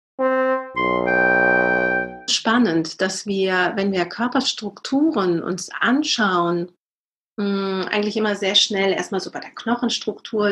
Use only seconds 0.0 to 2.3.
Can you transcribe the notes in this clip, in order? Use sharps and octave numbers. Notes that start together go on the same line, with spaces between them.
C4
B1 C6
G5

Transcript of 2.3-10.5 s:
spannend, dass wir, wenn wir Körperstrukturen uns anschauen, hm, eigentlich immer sehr schnell erstmal so bei der Knochenstruktur